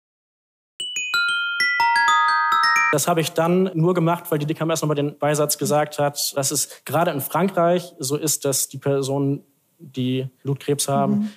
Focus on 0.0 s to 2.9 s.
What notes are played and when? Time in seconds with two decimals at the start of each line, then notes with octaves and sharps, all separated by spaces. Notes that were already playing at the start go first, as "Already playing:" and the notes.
0.80 F#7
0.96 D#7
1.14 F6
1.29 G7
1.60 B6
1.80 A#5
1.96 G#6
2.08 D#6
2.28 G6
2.52 E6
2.63 A#6
2.76 D7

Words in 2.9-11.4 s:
Das habe ich dann nur gemacht, weil die DKMS nochmal den Beisatz gesagt hat, dass es gerade in Frankreich so ist, dass die Person die Blutkrebs haben, mhm.